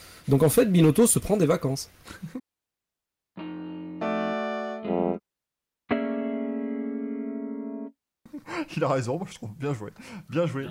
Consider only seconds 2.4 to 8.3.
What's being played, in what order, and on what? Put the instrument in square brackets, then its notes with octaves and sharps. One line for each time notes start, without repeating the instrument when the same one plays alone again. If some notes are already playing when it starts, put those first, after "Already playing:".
[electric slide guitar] F2 D#4
[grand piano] A3 [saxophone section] F#4 D5
[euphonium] F2 [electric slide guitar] G3 G#3
[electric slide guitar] A3 A#3 C#4 G#4 D5 E5